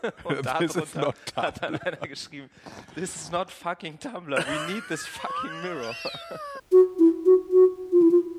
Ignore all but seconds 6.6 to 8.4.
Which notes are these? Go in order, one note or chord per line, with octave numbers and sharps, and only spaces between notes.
F#4
E4
F#4
F#4
F4
E4
F4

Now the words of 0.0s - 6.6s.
Und This is darunter not hat dann einer geschrieben, This is not fucking Tumblr. We need this fucking mirror.